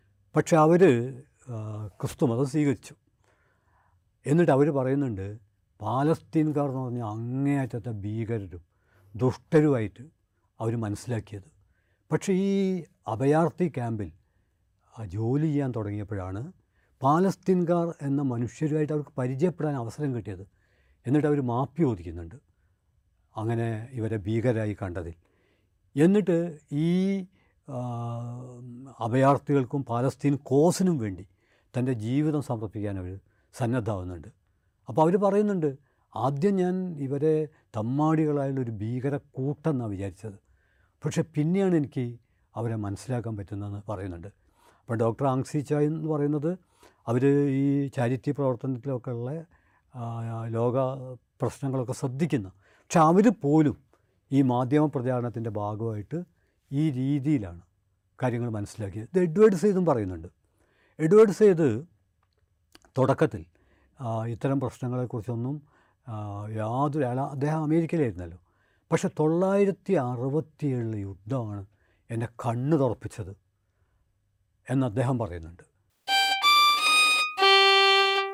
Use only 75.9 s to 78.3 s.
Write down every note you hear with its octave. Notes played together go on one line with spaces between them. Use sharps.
G5
D6
D#6
G4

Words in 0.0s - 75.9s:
പക്ഷെ അവർ ക്രിസ്തു മതം സ്വീകരിച്ചു. എന്നിട്ട് അവർ പറയുന്നുണ്ട് പാലസ്തീൻകാർ എന്ന് പറഞ്ഞാൽ അങ്ങേയറ്റത്തെ ഭീകരരും ദുഷ്ടരുമായിട്ട് അവർ മനസ്സിലാക്കിയത്. പക്ഷേ ഈ അഭയാർത്ഥി ക്യാമ്പിൽ ജോലി ചെയ്യാൻ തുടങ്ങിയപ്പോഴാണ് പാലസ്തീൻകാർ എന്ന മനുഷ്യരുമായിട്ട് അവർക്ക് പരിചയപ്പെടാൻ അവസരം കിട്ടിയത്. എന്നിട്ട് അവർ മാപ്പി ചോദിക്കുന്നുണ്ട് അങ്ങനെ ഇവരെ ഭീകരായി കണ്ടതിൽ. എന്നിട്ട് ഈ അഭയാർത്ഥികൾക്കും പാലസ്തീൻ കോസിനും വേണ്ടി തന്റെ ജീവിതം സമർപ്പിക്കാൻ അവർ സന്നദ്ധമാവുന്നുണ്ട്. അപ്പോൾ അവർ പറയുന്നുണ്ട് ആദ്യം ഞാൻ ഇവരെ തമ്മാടികളായുള്ള ഒരു ഭീകര കൂട്ടെന്നാണ് വിചാരിച്ചത്. പക്ഷെ പിന്നെയാണ് എനിക്ക് അവരെ മനസ്സിലാക്കാൻ പറ്റുന്നതെന്ന് പറയുന്നുണ്ട്. അപ്പോൾ ഡോക്ടർ ആങ്സി ചായ എന്ന് പറയുന്നത് അവർ ഈ ചാരിറ്റി പ്രവർത്തനത്തിലൊക്കെ ഉള്ള ലോക പ്രശ്നങ്ങളൊക്കെ ശ്രദ്ധിക്കുന്ന. പക്ഷെ അവർ പോലും ഈ മാധ്യമ പ്രചാരണത്തിന്റെ ഭാഗമായിട്ട് ഈ രീതിയിലാണ് കാര്യങ്ങൾ മനസ്സിലാക്കിയത്. ഇത് എഡ്വേർഡ് സെയ്തും പറയുന്നുണ്ട്. എഡ്വേർഡ് സെയ്ത് തുടക്കത്തിൽ ഇത്തരം പ്രശ്നങ്ങളെക്കുറിച്ചൊന്നും യാതൊരു അദ്ദേഹം അമേരിക്കയിലായിരുന്നല്ലോ. പക്ഷെ തൊള്ളായിരത്തി അറുപത്തിയേഴിലെ യുദ്ധമാണ് എന്നെ കണ്ണ് തുറപ്പിച്ചത് എന്ന് അദ്ദേഹം പറയുന്നുണ്ട്.